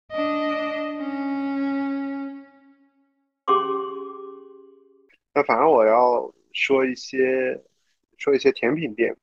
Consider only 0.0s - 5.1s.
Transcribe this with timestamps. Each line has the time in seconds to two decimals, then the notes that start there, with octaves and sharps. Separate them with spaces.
0.11 D4 D#5
1.00 C#4
3.48 C#4 G4 G#4 C6 D6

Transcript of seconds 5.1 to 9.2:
那反而我要说一些说一些甜品店。